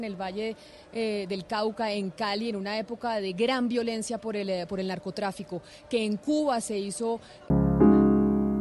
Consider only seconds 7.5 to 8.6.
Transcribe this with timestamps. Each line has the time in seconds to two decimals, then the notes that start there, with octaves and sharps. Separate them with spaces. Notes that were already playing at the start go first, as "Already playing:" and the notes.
Already playing: C#2 C#3 F3
7.80 C#3 G#3 D#4 F#4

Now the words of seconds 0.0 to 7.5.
en el Valle eh, del Cauca, en Cali, en una época de gran violencia por el, eh, por el narcotráfico, que en Cuba se hizo